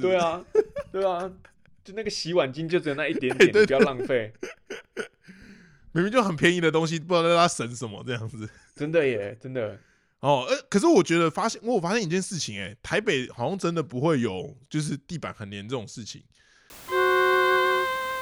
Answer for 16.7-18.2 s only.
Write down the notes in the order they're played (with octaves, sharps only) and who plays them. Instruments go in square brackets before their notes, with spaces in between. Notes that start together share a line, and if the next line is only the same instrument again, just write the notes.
[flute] F#4 [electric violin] C5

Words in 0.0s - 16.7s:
对，啊，对啊，就那个洗碗巾就只有那一点点， 对对你不要浪费。明明就很便宜的东西，不知道在他省什么这样子。真的耶，真的。哦，呃，可是我觉得发现，我有发现一件事情、哎，台北好像真的不会有就是地板很黏这种事情。